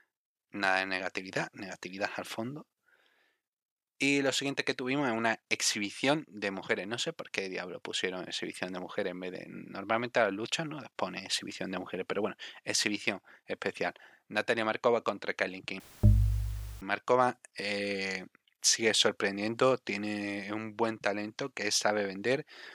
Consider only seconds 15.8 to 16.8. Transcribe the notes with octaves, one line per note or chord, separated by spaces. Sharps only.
A1 G#2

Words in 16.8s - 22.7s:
Markova eh, sigue sorprendiendo, tiene un buen talento que sabe vender,